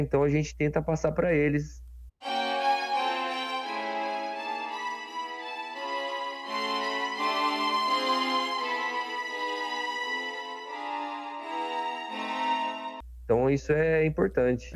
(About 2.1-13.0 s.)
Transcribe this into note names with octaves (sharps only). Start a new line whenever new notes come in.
A#3 C#4 F#4 G5
G#5
C4 F4 A4 G5
G5
A3 C#4 E4 G#4 G#5
G#5
A#3 D#4 G#4 A5
B5
B3 E4 G#4 B5
A5
C#4 F4 G#4 B5
A3 C#4 F#4 C6
B5
A3 D4 G4 C6
C4 F4 G#4
B3 E4 A4 B5
B3 D#4 G#4
C4 F4 A4
D4 F4 G#4 A#5
B3 E4 G#4 A#5
A3 C4 D#4 A#5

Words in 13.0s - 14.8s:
Então isso é importante.